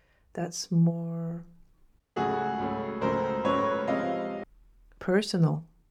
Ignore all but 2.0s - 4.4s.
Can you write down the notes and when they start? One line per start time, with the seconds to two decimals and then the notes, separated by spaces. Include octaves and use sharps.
2.16 C#2 C#3 F#3 A3 F#4 G#4
2.59 C#2 C#3 F#3 A3
3.01 C#2 C#3 F#3 A3 A#4 C5
3.44 C#2 C#3 F#3 A3 B4 C#5
3.87 C3 F3 G#3 C4 D#5 F5